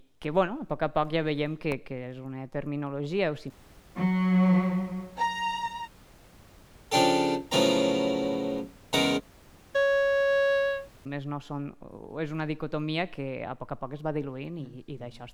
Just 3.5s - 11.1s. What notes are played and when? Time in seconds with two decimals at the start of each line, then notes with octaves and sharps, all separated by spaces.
3.97 F#3
5.17 A#5
6.92 C#3 F3 D4 G4 A4
7.52 A2 C#3 F3 F#3 B3 A#5
8.93 E2 C#3 G#3 A#4 F#5 D6
9.76 C#5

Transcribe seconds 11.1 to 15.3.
més no són, és una dicotomia que a poc a poc es va diluint i, i d'això es